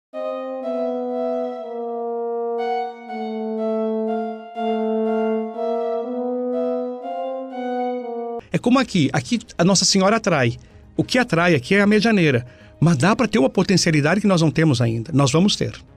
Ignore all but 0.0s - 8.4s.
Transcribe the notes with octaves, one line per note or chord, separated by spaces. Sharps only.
C4 D#5
B3 E5
E5
A#3
F#5
A3 F#5
E5
F5
A3 F5
F5
A#3 E5
B3
E5
C4 F5
B3 F#5
A#3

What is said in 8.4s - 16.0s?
É como aqui, aqui a Nossa Senhora atrai. O que atrai aqui é a medianeira. Mas dá para ter uma potencialidade que nós não temos ainda. Nós vamos ter.